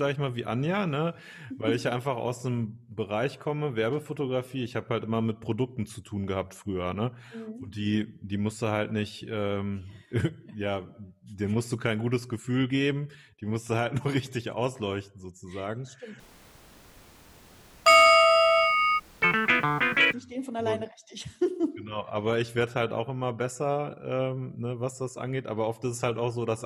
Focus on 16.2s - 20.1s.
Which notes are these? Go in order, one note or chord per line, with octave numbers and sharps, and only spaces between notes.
E5 D#6 C#7
F3 A4
A3
B3 E4 F4
D3
B3 C4 F4
C#4 E4 A#4 B4